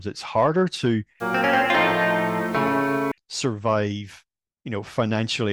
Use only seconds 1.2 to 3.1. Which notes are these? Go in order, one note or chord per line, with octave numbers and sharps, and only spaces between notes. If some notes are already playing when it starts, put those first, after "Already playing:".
Already playing: A#2 F#3 A#3
C4
C#4
C4
F4
A2 F3 A3 D#4
C#3 A3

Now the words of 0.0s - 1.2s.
It's harder to